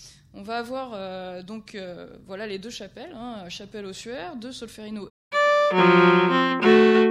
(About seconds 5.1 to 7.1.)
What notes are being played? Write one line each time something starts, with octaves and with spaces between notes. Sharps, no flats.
D5
F3 F#3
C4
A3 F#4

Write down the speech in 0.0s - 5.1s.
On va avoir euh, donc euh, voilà les deux chapelles, hein, chapelle ossuaire de Solferino